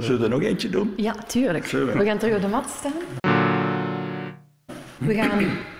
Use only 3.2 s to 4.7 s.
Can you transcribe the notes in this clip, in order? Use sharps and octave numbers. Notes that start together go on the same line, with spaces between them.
A#2 D3 F#3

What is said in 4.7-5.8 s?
We gaan